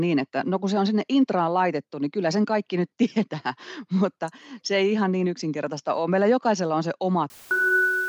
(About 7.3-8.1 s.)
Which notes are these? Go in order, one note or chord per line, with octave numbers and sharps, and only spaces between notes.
F#4 F#6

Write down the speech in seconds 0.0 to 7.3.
niin, että no kun se on sinne intraan laitettu, niin kyllä sen kaikki nyt tietää, mutta se ei ihan niin yksinkertaista ole. Meillä jokaisella on se oma